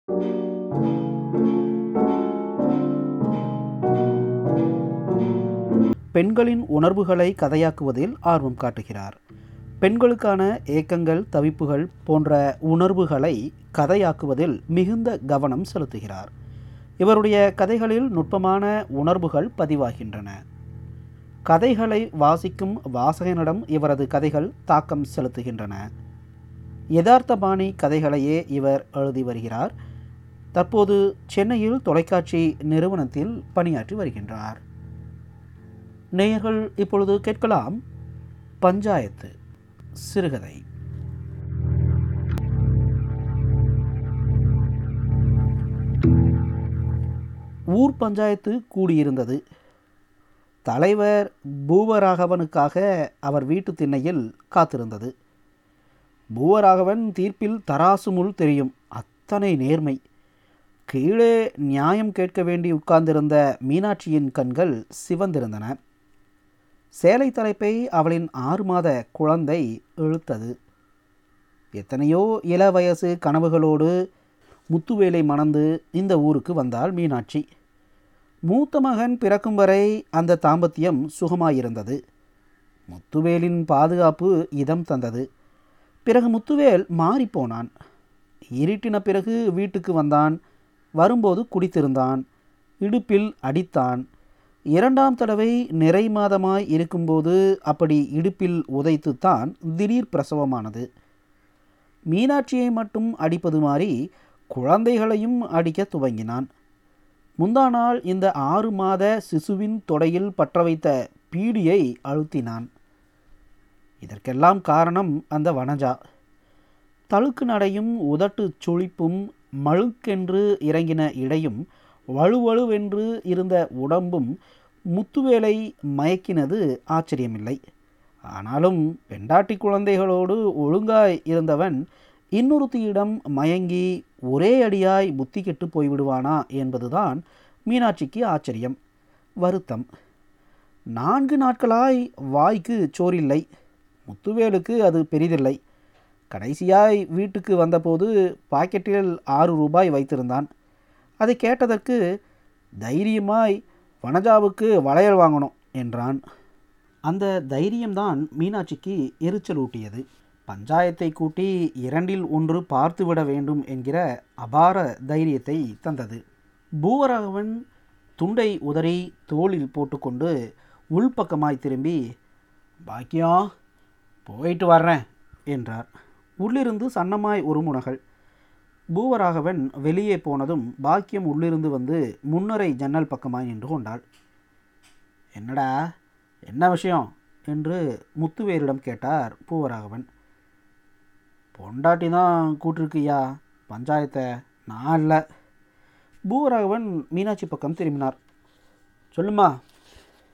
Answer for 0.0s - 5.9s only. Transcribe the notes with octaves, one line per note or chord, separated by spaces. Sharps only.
F#3 A#3 D4 G4
C#3 E3 A3
F3 A3 C#4
F3 G#3 C#4 F#4 A4
D3 G3 C4 F4
C3 D#3 G#3
B2 F#3 A#3 D#4 F#4
C#3 E3 G3 A#3
A#2 F#3 A3
A2 F3 A3 C4